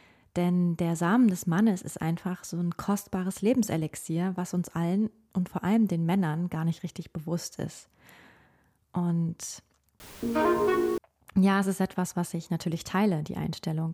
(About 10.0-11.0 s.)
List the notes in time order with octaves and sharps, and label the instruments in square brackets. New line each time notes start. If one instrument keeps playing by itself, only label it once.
[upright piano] A#3
[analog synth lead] D#4 [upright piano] G#4
[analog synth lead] F4
[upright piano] G#4
[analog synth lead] F#4
[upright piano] F4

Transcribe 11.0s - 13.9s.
ja, es ist etwas, was ich natürlich teile, die Einstellung.